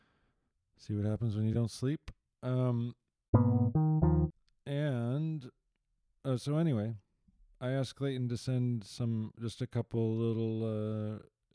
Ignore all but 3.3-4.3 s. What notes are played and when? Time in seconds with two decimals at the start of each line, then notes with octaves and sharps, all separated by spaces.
3.34 G#2 B2 A#3 B3
3.75 D#3
4.02 D#2 D#3 F3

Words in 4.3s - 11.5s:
and uh, so anyway, I asked Clayton to send some, just a couple little uh,